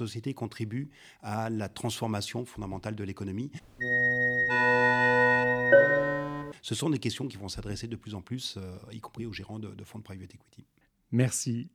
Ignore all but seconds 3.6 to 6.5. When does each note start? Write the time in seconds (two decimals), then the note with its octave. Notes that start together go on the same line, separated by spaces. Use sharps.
3.80 B2 A#6
4.49 B2 B4 A5
5.72 D3 C#5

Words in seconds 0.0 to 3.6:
société contribue à la transformation fondamentale de l'économie.